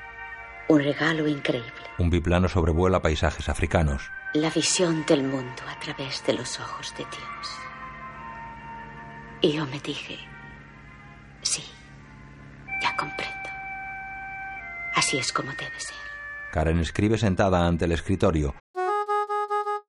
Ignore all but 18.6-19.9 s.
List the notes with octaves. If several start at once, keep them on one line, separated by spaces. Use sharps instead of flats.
F#4
G#4
G#4
G#4
G#4
G#4